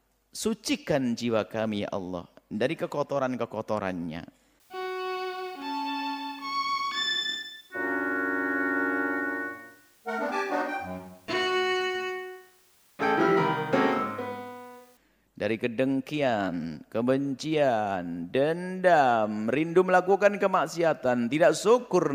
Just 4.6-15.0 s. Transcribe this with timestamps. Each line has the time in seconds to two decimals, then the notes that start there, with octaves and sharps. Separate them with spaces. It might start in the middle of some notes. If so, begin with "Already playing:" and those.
4.72 F#4
5.58 C#4 A5
6.41 C#6
6.94 A6
7.73 F#2 A#2 C#4 D4 F#4
10.07 A3 A#4 F#5
10.19 B3 C4 D4
10.31 G4 G#5 A5 D6
10.50 F#3 B3 D4 D#4 F#4
10.67 G5
10.81 F#2
11.29 F#4
12.99 A1 G#4 A4 G5
13.17 E3 F3 G3 E5 F6
13.37 C2 D#3 A#4 B5
13.73 G#3 A#3 C4 C#4 F#4 A4
13.92 G#2 E6
14.18 B3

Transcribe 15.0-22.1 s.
Dari kedengkian, kebencian, dendam, rindu melakukan kemaksiatan, tidak syukur